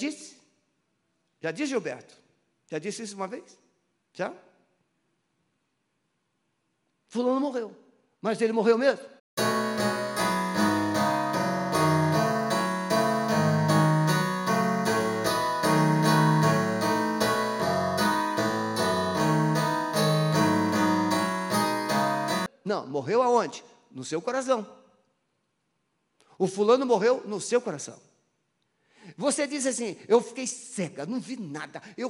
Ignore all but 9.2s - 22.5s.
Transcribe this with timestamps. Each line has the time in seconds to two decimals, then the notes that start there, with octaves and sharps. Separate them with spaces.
9.38 B2 A3 C#4 F#4 C#5
9.78 B2 G#3 C#4 F#4
10.17 F#3 B3 E4 G#4
10.55 G#2 E3 G#3 B3 F#4
10.95 C#3 G#3 B3 D#4
11.34 E2 C#3 F#3
11.73 F#2 D#3 F#3 C#4 G#4
12.12 C#3 E3 A3
12.51 F#3 C#4 E4
12.90 C#3 E3 A3 E4
13.29 G#2 D#3 A3
13.69 D#3 G#3 C#4 F#4
14.08 F#3 B3 F#4 C#5
14.47 C#3 F#3 A3
14.85 A2 F#3 A3 C#4 F#4
15.25 E3 B3 F#4 B4 D#5
15.63 D#3 F#3 A3 C#4 G#4
16.03 D#3 A3 C#4 F#4 B4
16.42 A2 F#3 A3 C#4
16.81 E3 A3 D#4
17.21 B2 A3 C#4 F#4 B4
17.60 F#2 C#3 E3
17.98 G#3 B3 D#4 F#4 B4
18.37 A2 E3 B3
18.77 F#2 E3 B3 F#4 A4
19.15 D#3 A3 C#4
19.55 E3 B3 D#4
19.94 D#3 G#3 D#4 A4 C#5
20.33 G#2 F#3 A3 E4
20.73 G#2 F#3 B3
21.11 F#3 C#4 E4
21.50 B2 G#3 D#4 G#4 D#5
21.89 C#3 G#3 B3 D#4
22.28 F#3 B3 E4